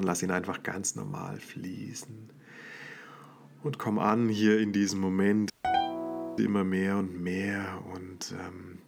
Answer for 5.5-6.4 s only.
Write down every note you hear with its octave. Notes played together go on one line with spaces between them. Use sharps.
B2 F#3 B3 E4 F#5
G5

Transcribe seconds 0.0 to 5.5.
lass ihn einfach ganz normal fließen. Und komm an hier in diesem Moment